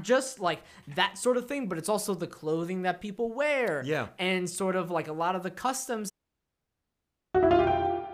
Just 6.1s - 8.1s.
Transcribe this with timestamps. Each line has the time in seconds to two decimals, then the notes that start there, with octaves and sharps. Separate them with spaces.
7.34 F#4
7.43 E4
7.51 F4
7.59 G4
7.67 G5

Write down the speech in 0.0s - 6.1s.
just like that sort of thing, but it's also the clothing that people wear. Yeah. And sort of like a lot of the customs